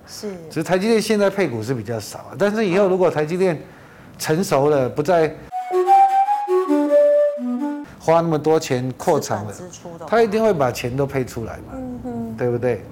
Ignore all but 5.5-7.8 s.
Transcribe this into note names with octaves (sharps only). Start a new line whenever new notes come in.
F#5
F#4
G5
G5
G#5
F#4
D4
D5
B3
D4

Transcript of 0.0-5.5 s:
是。只是台积电现在配股是比较少，但是以后如果台积电成熟了，不再。